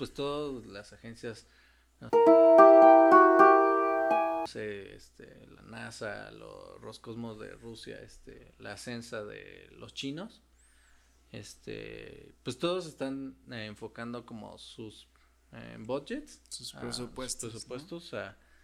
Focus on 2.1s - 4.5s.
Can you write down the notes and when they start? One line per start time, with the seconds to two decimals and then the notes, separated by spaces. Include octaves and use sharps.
2.13 A#4
2.26 E4
2.58 G4
2.82 G5
3.11 F#4
3.39 G4
4.11 G#5